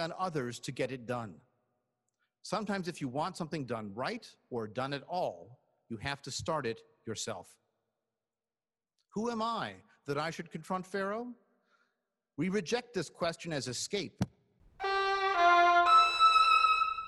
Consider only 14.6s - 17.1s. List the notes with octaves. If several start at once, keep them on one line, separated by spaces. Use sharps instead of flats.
G4
F4
E6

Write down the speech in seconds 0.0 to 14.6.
on others to get it done. Sometimes, if you want something done right or done at all, you have to start it yourself. Who am I that I should confront Pharaoh? We reject this question as escape.